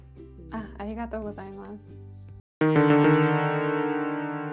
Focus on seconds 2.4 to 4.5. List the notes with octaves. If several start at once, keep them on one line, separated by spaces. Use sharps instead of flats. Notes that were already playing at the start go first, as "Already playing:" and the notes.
D#3
D3
D3
D#3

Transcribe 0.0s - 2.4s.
うんあありがとうございます。